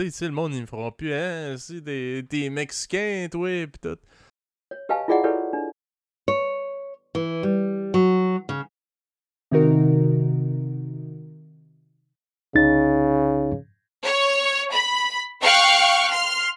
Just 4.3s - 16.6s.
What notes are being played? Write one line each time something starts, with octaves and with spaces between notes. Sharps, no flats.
C#5
G4 B4 D#5 F5 G#5 A5
E4 F4 G#4 D5 D#5 F#5
E4 G4 A4 B4 C#5 D5
D4
C#5
E3
G3
F#3
C#3
C3 D#3 D#4 F#4 A#4
C2 C#3 D#4 A6
C#5
B5
F5 G5 C#6 F6 F#6
C6 F6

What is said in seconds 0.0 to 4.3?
Tu sais, le monde, ils me feront plus, hein, si t'es Mexicain, toi, pis tout.